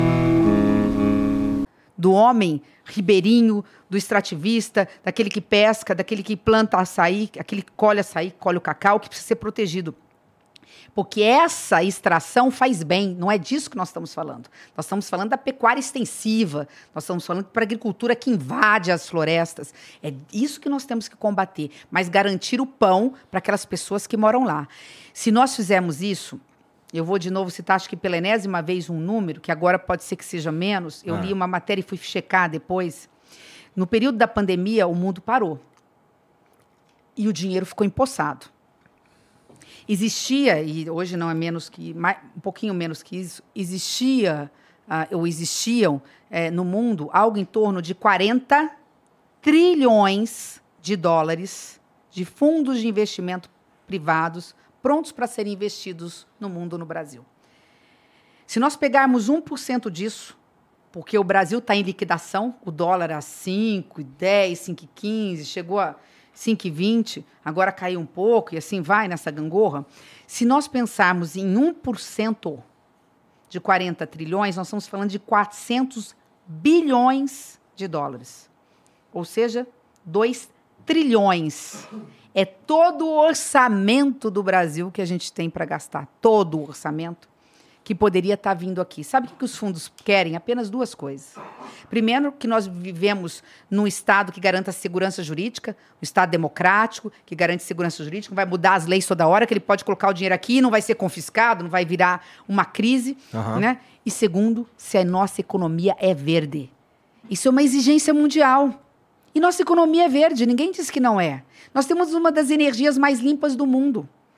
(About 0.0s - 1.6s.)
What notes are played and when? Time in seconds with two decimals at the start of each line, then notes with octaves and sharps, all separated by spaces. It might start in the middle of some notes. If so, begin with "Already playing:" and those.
Already playing: B2 E3
0.09 E4
0.26 E4
0.43 G#2 C#4
0.57 C#4
0.70 B3
0.83 C#4
0.97 G#2 C#4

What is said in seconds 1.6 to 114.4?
Do homem ribeirinho, do extrativista, daquele que pesca, daquele que planta açaí, aquele que colhe açaí, colhe o cacau, que precisa ser protegido. Porque essa extração faz bem, não é disso que nós estamos falando. Nós estamos falando da pecuária extensiva, nós estamos falando para a agricultura que invade as florestas. É isso que nós temos que combater, mas garantir o pão para aquelas pessoas que moram lá. Se nós fizermos isso, eu vou de novo citar, acho que pela enésima vez, um número, que agora pode ser que seja menos. Eu Ah. li uma matéria e fui checar depois. No período da pandemia, o mundo parou. E o dinheiro ficou empossado. Existia, e hoje não é menos que, mais, um pouquinho menos que isso, existia, ah, ou existiam eh, no mundo algo em torno de 40 trilhões de dólares de fundos de investimento privados prontos para serem investidos no mundo, no Brasil. Se nós pegarmos 1% disso, porque o Brasil está em liquidação, o dólar a 5, 10, 5,15, chegou a 5,20, agora caiu um pouco e assim vai nessa gangorra. Se nós pensarmos em 1% de 40 trilhões, nós estamos falando de 400 bilhões de dólares. Ou seja, 2 trilhões. É todo o orçamento do Brasil que a gente tem para gastar. Todo o orçamento que poderia estar vindo aqui. Sabe o que os fundos querem? Apenas duas coisas. Primeiro, que nós vivemos num Estado que garanta segurança jurídica, um Estado democrático, que garante segurança jurídica, vai mudar as leis toda hora, que ele pode colocar o dinheiro aqui, não vai ser confiscado, não vai virar uma crise. Aham. Né? E segundo, se a nossa economia é verde. Isso é uma exigência mundial. E nossa economia é verde, ninguém diz que não é. Nós temos uma das energias mais limpas do mundo.